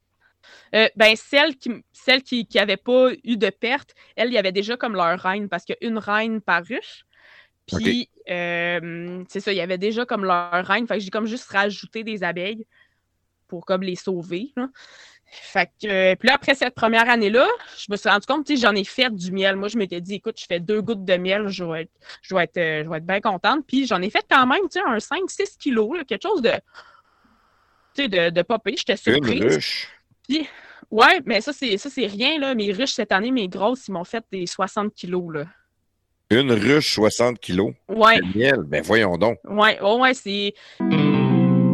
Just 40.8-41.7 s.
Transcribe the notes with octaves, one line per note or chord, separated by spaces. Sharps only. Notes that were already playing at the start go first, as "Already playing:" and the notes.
Already playing: G3 B3 E4
D#3
D3
C3
F#3 B3 E4 G#4 C5